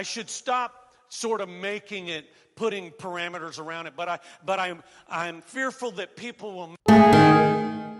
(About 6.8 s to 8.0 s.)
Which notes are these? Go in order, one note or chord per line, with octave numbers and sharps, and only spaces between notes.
A3 G#4
D#3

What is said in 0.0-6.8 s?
should stop sort of making it, putting parameters around it, but I, but I'm, I'm fearful that people will